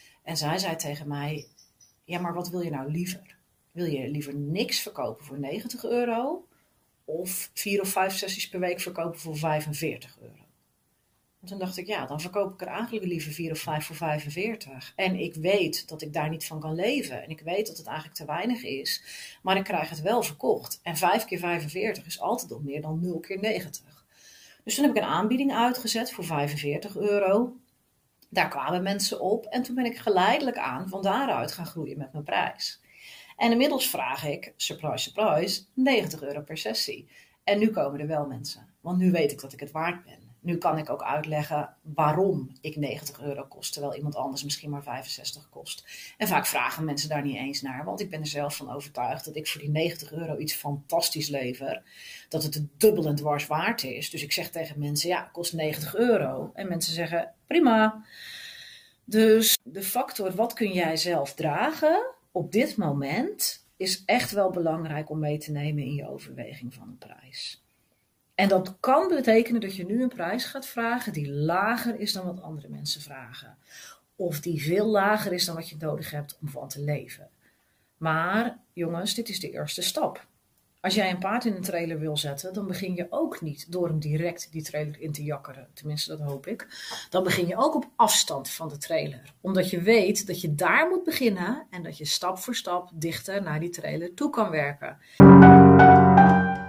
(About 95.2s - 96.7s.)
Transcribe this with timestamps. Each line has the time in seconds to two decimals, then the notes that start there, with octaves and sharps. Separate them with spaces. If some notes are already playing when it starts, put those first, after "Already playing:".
Already playing: F#2 C#3 G3
95.42 F#5
95.79 F#5
96.17 G5